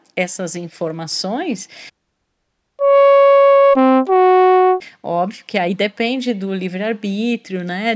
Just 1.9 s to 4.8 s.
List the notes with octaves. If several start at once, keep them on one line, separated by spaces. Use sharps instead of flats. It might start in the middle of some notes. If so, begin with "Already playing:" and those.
C#5
C4
F#4